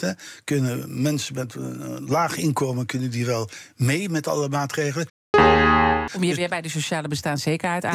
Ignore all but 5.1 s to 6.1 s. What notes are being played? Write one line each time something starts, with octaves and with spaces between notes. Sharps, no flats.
D#2 G#4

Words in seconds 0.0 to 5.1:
Hè. Kunnen mensen met een laag inkomen kunnen die wel mee met alle maatregelen?